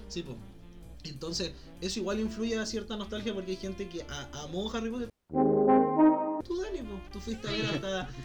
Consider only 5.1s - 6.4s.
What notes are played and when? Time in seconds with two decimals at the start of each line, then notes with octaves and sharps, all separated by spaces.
5.33 D#2 D#3 G#3 C4
5.65 C4
5.98 D#4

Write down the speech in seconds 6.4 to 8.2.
Tú, Dani, pues, tú fuiste a ver hasta